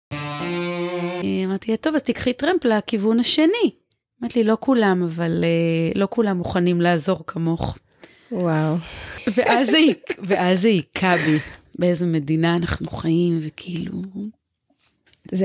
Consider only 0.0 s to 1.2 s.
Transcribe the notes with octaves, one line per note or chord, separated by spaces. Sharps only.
D3
F3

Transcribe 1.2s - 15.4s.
אמרתי לה טוב אז תקחי טרמפ לכיוון השני. אמרת לי לא כולם אבל אה, לא כולם מוכנים לעזור כמוך. וואו. ואז זה, ואז זה היכה בי באיזה מדינה אנחנו חיים וכאילו זה